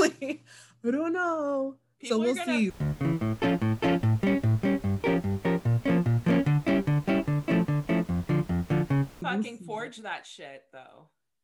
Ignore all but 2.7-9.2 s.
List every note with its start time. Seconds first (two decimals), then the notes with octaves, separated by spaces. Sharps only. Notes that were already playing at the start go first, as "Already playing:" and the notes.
2.80 D2
3.01 C#3 E3
3.21 A2
3.42 F3 C#4 F4 A4
3.62 A2
3.82 F3 C#4 F4 A4
4.03 A2
4.23 G3 C#4
4.43 A2
4.63 G3 C#4
4.84 G2
5.04 F3 C#4 G4 A#4
5.24 G2
5.45 F3 C#4 G4 A#4
5.65 A#2
5.86 F3 A#3 C#4
6.06 A#2
6.26 F3 A#3 C#4
6.46 D3
6.67 G3 C#4 E4
6.87 D3
7.08 G3 C#4 E4
7.28 D3
7.48 F3 A3 C#4 E4
7.68 D3
7.89 F3 A3 C#4 E4
8.09 F2
8.29 D3 F3
8.49 F2
8.70 D3 F3
8.90 C#3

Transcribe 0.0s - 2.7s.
like, I don't know. People so we'll are gonna see.